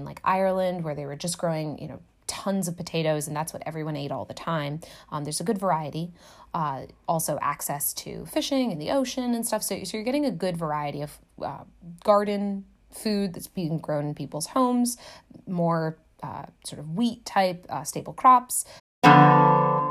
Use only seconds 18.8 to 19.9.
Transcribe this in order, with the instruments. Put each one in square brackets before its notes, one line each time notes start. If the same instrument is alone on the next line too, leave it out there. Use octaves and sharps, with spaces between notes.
[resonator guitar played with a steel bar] D3 F3 B3